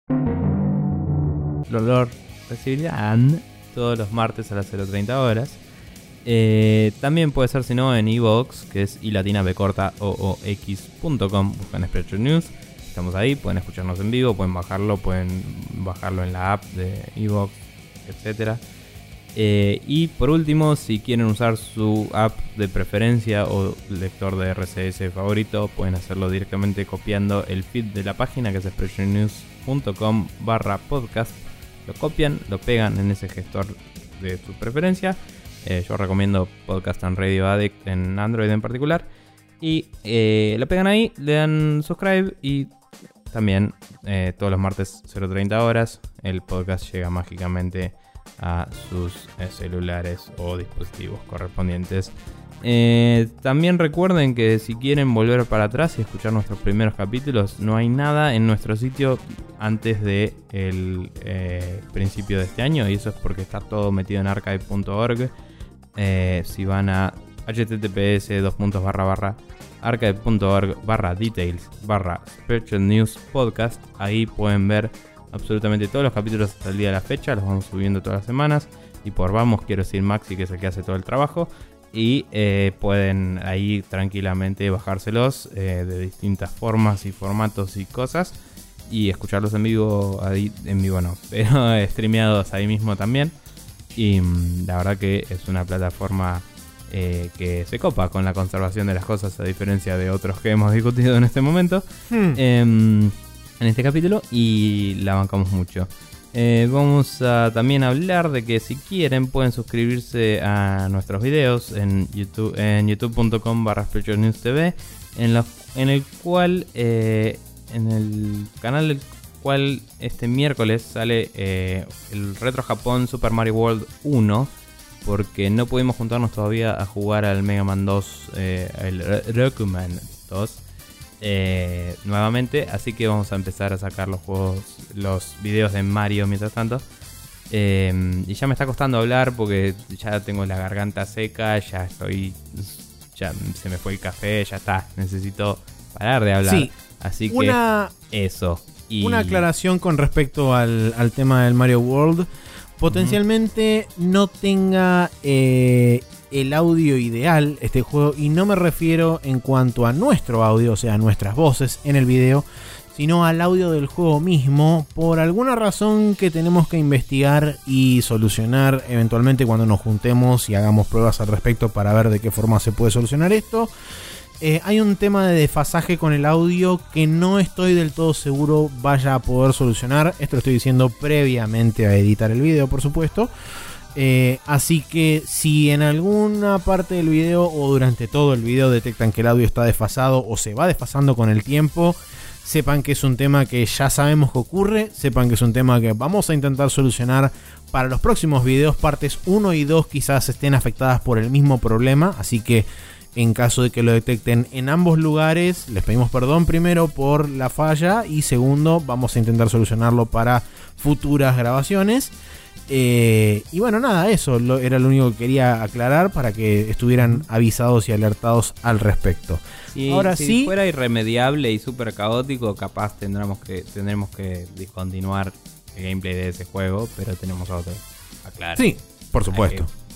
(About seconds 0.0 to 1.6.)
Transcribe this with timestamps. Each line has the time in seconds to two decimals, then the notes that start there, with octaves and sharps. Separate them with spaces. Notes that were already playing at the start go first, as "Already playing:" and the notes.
0.10 D3 C4
0.26 F2 A#3
0.42 D3 G3
0.58 D3
0.75 D3
0.91 F2
1.07 D3
1.23 D#2
1.40 D3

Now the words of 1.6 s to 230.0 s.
Lo, lo recibirían todos los martes a las 0.30 horas. Eh, también puede ser, si no, en iVoox, que es i latina b corta o o x.com. Buscan Expression News. Estamos ahí, pueden escucharnos en vivo, pueden bajarlo, pueden bajarlo en la app de iVoox, etc. Eh, y por último, si quieren usar su app de preferencia o lector de RCS favorito, pueden hacerlo directamente copiando el feed de la página que es expressionnews.com barra podcast. Lo copian, lo pegan en ese gestor de su preferencia eh, yo recomiendo Podcast and Radio Addict en Android en particular. Y eh, lo pegan ahí, le dan subscribe y también eh, todos los martes 0.30 horas el podcast llega mágicamente a sus celulares o dispositivos correspondientes. también recuerden que si quieren volver para atrás y escuchar nuestros primeros capítulos, no hay nada en nuestro sitio antes de el principio de este año y eso es porque está todo metido en archive.org eh, si van a https archive.org barra details barra special news podcast. Ahí pueden ver absolutamente todos los capítulos hasta el día de la fecha los vamos subiendo todas las semanas. Y por vamos quiero decir Maxi que es el que hace todo el trabajo. Y eh, pueden ahí tranquilamente bajárselos eh, de distintas formas y formatos y cosas. Y escucharlos en vivo ahí, en vivo no pero streameados ahí mismo también. Y mm, la verdad que es una plataforma eh, que se copa con la conservación de las cosas, a diferencia de otros que hemos discutido en este momento, hmm. em, en este capítulo, y la bancamos mucho. Eh, vamos a también hablar de que si quieren pueden suscribirse a nuestros videos en youtube en youtube.com barra TV en, en el cual eh, en el canal del cual este miércoles sale el Retro Japón Super Mario World 1. Porque no pudimos juntarnos todavía a jugar al Mega Man 2, eh, el Rokuman 2, eh, nuevamente. Así que vamos a empezar a sacar los juegos, los videos de Mario mientras tanto. y ya me está costando hablar porque ya tengo la garganta seca, ya estoy. Ya se me fue el café, ya está. Necesito parar de hablar. Sí, Así que eso. Una aclaración con respecto al, tema del Mario World. Potencialmente no tenga eh, el audio ideal este juego. Y no me refiero en cuanto a nuestro audio, o sea, nuestras voces en el video. Sino al audio del juego mismo. Por alguna razón que tenemos que investigar y solucionar eventualmente cuando nos juntemos y hagamos pruebas al respecto para ver de qué forma se puede solucionar esto. Eh, hay un tema de desfasaje con el audio que no estoy del todo seguro vaya a poder solucionar. Esto lo estoy diciendo previamente a editar el video, por supuesto. Eh, así que si en alguna parte del video o durante todo el video detectan que el audio está desfasado o se va desfasando con el tiempo, sepan que es un tema que ya sabemos que ocurre, sepan que es un tema que vamos a intentar solucionar para los próximos videos. Partes 1 y 2 quizás estén afectadas por el mismo problema, así que en caso de que lo detecten en ambos lugares, les pedimos perdón primero por la falla y segundo, vamos a intentar solucionarlo para futuras grabaciones. Eh, y bueno, nada, eso era lo único que quería aclarar para que estuvieran avisados y alertados al respecto. Y Ahora si sí, fuera irremediable y súper caótico, capaz tendremos que, tendremos que discontinuar el gameplay de ese juego, pero tenemos otro. Aclarar. Sí, por supuesto